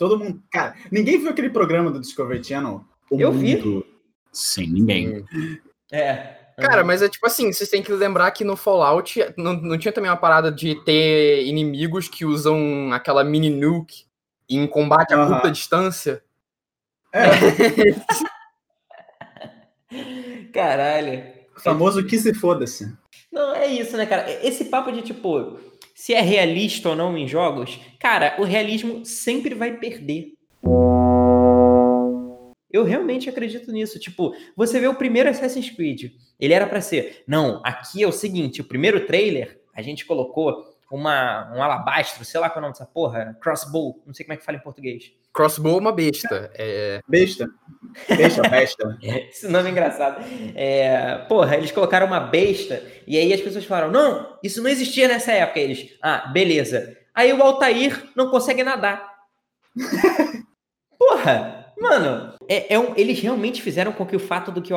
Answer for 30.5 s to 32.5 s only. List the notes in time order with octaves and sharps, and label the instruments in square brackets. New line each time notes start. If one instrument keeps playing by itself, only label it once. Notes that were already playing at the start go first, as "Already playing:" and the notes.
[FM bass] F2 [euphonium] B2 [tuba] B3